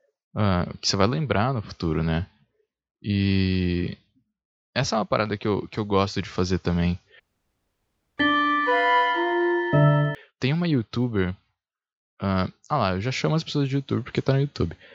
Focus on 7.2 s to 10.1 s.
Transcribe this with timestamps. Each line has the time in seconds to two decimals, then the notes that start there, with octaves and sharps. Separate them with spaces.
8.19 D4 D6 A6 B6 G7
8.67 B4 F5 B5
9.16 F4 A#5
9.73 D3 E5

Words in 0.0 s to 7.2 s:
uh, que você vai lembrar no futuro, né? E essa é uma parada que eu, que eu gosto de fazer também.